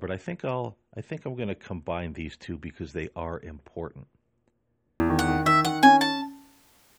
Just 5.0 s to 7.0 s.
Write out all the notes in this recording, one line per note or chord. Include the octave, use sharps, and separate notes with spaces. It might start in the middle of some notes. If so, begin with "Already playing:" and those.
Already playing: E2
D#3
F#5
D#3
D#3 E5
D#3 F#5
C#4 G#5
A5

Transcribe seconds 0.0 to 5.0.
But I think I'll I think I'm going to combine these two because they are important.